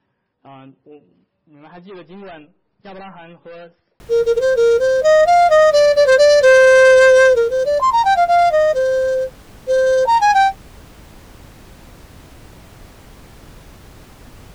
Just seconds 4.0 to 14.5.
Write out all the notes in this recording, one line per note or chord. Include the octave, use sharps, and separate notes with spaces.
A#4
A#4
A#4
C5
A#4
C5
D#5
F5
D#5
D5
D5
C5
D5
C5
A#4
C5
D5
C6
A#5
G5
F5
F5
D#5
C5
C5
A#5
G#5
G5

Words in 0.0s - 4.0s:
啊！我你们还记得，尽管亚伯拉罕和